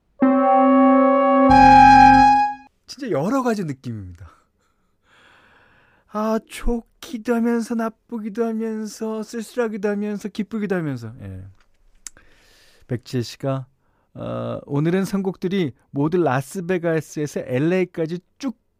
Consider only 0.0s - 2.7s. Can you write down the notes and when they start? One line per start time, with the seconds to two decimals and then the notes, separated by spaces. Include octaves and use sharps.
0.22 C4 C#5
1.49 F#1 G5 G#5